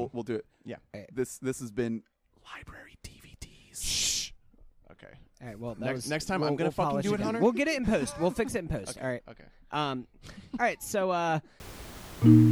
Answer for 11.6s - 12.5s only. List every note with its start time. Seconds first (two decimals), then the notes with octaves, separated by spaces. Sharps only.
12.22 A#2 A#3 D#4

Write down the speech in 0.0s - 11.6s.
we'll, we'll do it. yeah. This this has been library DVDs. Okay. All right. Well, Next- was, next time we'll- I'm gonna we'll fucking do it. Hunter? We'll get it in post. We'll fix it in post. All right. Okay. Um, all right. So, uh,